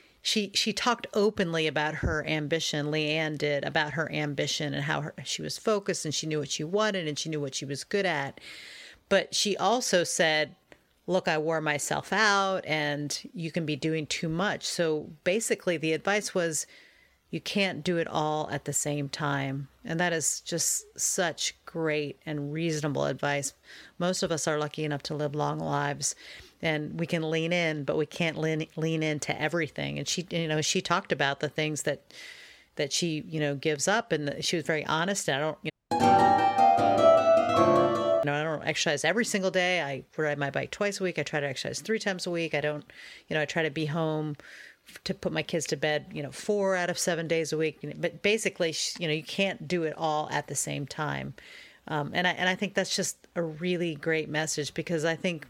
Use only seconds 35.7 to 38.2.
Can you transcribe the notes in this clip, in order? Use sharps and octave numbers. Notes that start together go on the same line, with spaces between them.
G#5
F#2 D#3 G3 G5 A5
G#5 A#5
G5 A5
D#5 F5
D2 D3 G3 D#5 F5
D5 E5
E5 F#5
D#5 F5
E5
C#3 F3 A3 D4 C#5 D#5
D5 E5
D5 E5